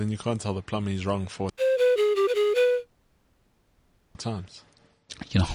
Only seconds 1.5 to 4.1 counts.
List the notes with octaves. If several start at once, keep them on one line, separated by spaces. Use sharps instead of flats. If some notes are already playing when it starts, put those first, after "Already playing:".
C5
B4
G#4
G4
B4
G#4
B4